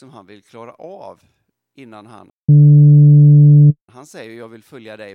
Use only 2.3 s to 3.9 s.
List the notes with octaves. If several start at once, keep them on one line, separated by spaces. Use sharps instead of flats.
D3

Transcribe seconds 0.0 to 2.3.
som han vill klara av innan han,